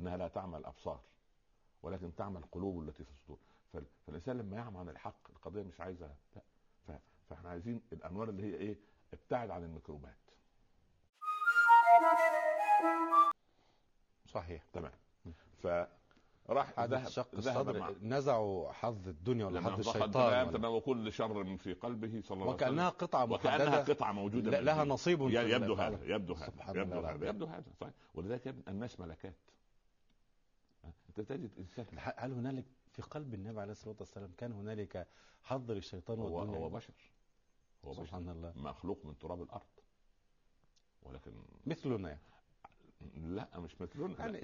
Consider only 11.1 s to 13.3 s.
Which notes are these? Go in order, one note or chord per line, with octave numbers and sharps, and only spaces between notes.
D#6
F6
A#5
F5
E4
E5
D#5
G#5
E4
D6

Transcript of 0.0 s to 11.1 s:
إنها لا تعمل الأبصار. ولكن تعمل القلوب التي في الصدور فال- فالإنسان لما يعمى عن الحق القضية مش عايزة لا. ف- فإحنا عايزين الأنوار اللي هي إيه؟ ابتعد عن الميكروبات.